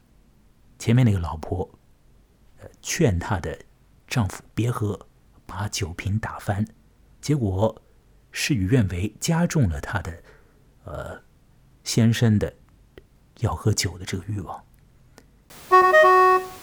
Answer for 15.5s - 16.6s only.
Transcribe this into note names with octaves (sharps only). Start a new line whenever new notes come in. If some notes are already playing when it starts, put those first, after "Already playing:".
F#4
F#4
D#5
F#4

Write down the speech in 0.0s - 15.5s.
前面那个老婆，呃，劝她的丈夫别喝，把酒瓶打翻，结果事与愿违，加重了她的呃先生的要喝酒的这个欲望。